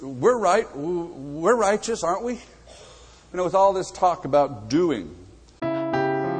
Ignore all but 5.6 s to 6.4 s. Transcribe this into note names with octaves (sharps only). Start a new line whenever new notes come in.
C#3 E4
C#3 G4
F3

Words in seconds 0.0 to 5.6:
We're right. We're righteous, aren't we? You know, with all this talk about doing,